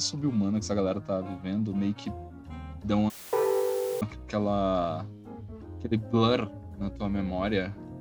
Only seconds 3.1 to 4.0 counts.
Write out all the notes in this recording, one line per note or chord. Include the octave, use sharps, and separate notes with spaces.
G4 A4 B4